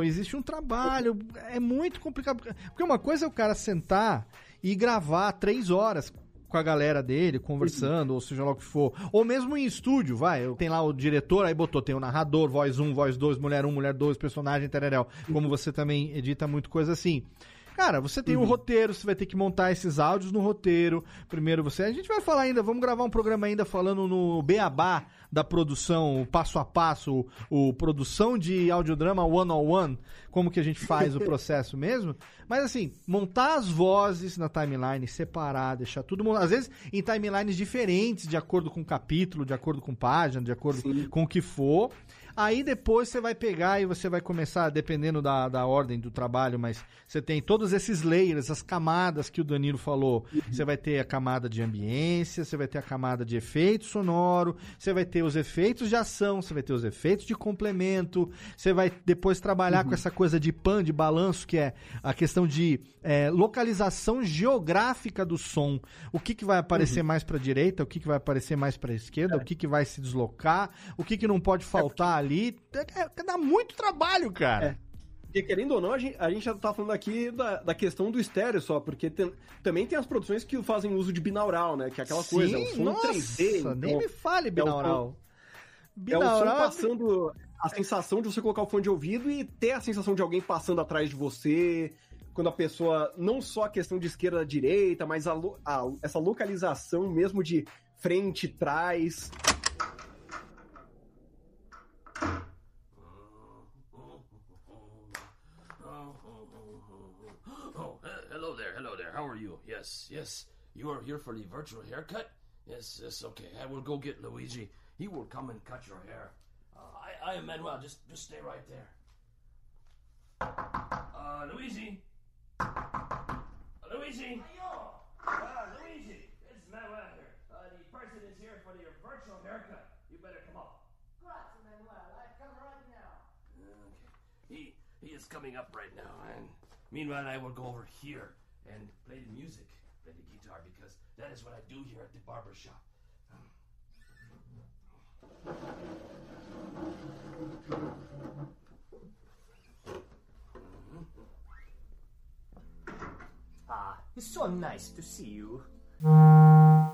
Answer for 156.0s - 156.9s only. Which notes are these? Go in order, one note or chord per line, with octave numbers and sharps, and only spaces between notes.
D#3